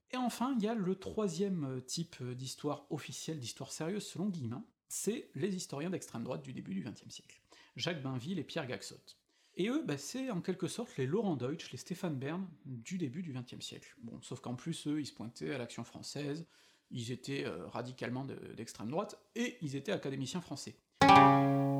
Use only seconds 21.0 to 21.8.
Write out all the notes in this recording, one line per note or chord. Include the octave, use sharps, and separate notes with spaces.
C#4
G3
C#3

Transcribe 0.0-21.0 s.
Et enfin, il y a le troisième euh, type euh, d'histoire officielle, d'histoire sérieuse selon Guillemin, c'est les historiens d'extrême droite du début du XXe siècle. Jacques Bainville et Pierre Gaxot. Et eux, bah, c'est en quelque sorte les Laurent Deutsch, les Stéphane Bern du début du XXe siècle. Bon, sauf qu'en plus, eux, ils se pointaient à l'action française, ils étaient euh, radicalement d'extrême droite, et ils étaient académiciens français